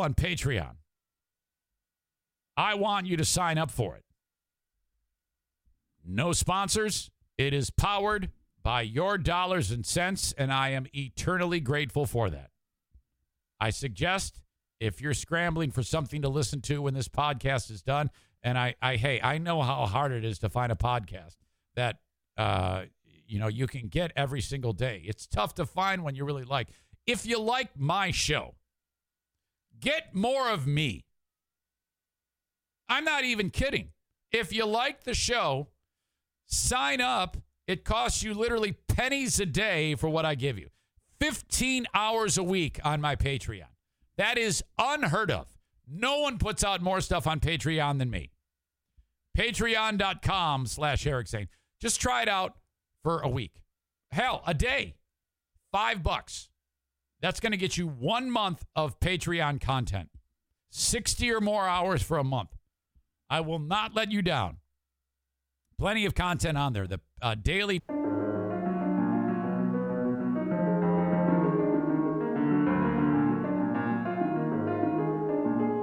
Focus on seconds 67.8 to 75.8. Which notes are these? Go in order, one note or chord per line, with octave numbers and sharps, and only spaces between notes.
D4
G#2
G#2
F#3
F4
F#3
D4
A#2
F4
F#3
B2
F#3
B3
B2
B2
F#3
D#4
F3
G#3
F2
D#4
F3
D#3
G#3
D4
D#3
D#3
G#3
A#3
D3
F#3
D2
A#3
D3
A#2
F#3
D4
A#2
A#2
F#3
F4
D#3
A#3
G#2
F4
D#3
G#4
G#3
D4
A#2
G#4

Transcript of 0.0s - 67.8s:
on Patreon. I want you to sign up for it. No sponsors. It is powered by your dollars and cents, and I am eternally grateful for that. I suggest if you're scrambling for something to listen to when this podcast is done, and I, I hey, I know how hard it is to find a podcast that uh, you know you can get every single day. It's tough to find one you really like. If you like my show, get more of me. I'm not even kidding. If you like the show, sign up. It costs you literally pennies a day for what I give you. 15 hours a week on my Patreon. That is unheard of. No one puts out more stuff on Patreon than me. Patreon.com slash Eric Zane. Just try it out for a week. Hell, a day. Five bucks. That's going to get you one month of Patreon content. 60 or more hours for a month. I will not let you down. Plenty of content on there. The uh, daily